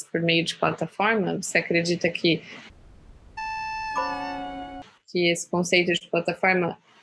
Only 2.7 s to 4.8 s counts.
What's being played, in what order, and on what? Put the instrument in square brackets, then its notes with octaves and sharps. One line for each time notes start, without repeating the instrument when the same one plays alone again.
[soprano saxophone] A5
[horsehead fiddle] C#4 F#5 [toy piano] C5 B5 D6